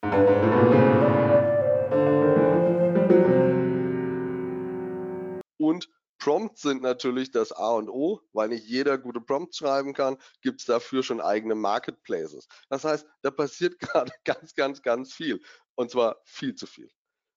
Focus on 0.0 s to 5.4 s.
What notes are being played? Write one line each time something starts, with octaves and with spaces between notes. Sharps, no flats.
G#2
G2 B4
G#2
C5
A2
B2 B4
A#2
C#3 C5
D5
D5
C5
D3 C5
D3
D#3
E3
F3
F3
F3
G3
F#3 C5
C3
C5